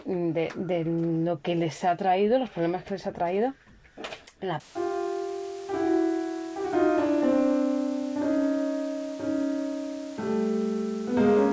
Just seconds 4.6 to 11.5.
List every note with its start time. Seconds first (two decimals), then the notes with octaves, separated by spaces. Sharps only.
4.75 F4 G4
5.69 G4
5.73 E4 F#4
6.56 G4
6.64 F#4
6.73 D#4 F4
6.97 D4 E4
7.22 C4 D4
8.16 D4
8.21 C#4 D#4
9.19 C#4 D#4
10.18 G3 A3
11.07 B3
11.17 G#3 A#3
11.37 C#4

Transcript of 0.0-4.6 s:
de, de lo que les ha traído, los problemas que les ha traído la